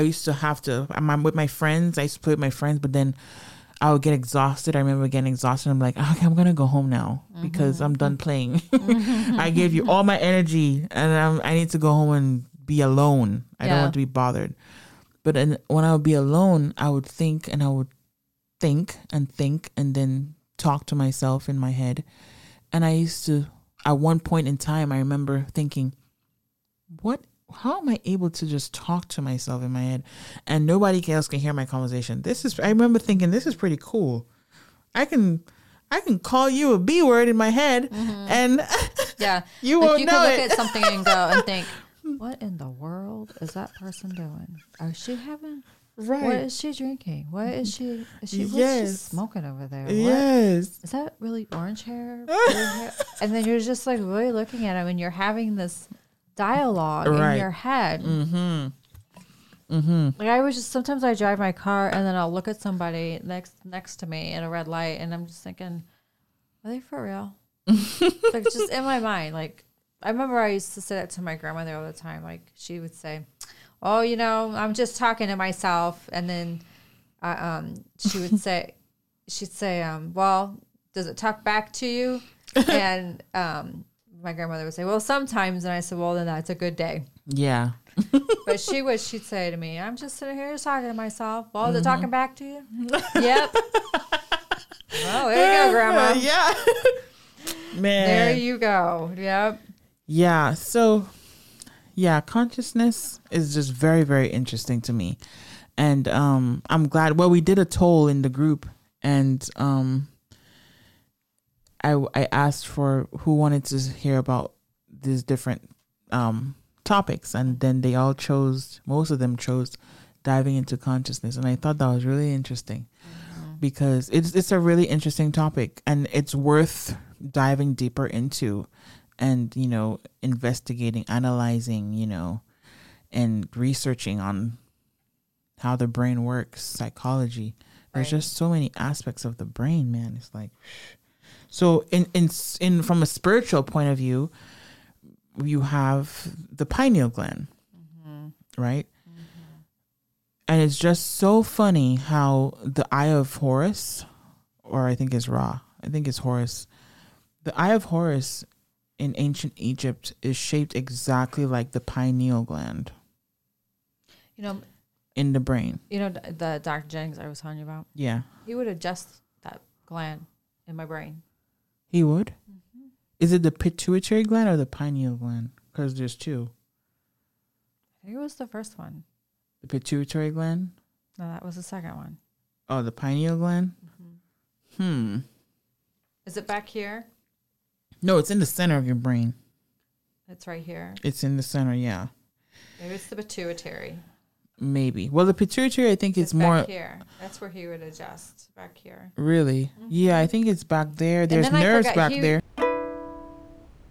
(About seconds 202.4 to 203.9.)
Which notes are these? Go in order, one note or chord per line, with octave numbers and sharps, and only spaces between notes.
D4 E4 B4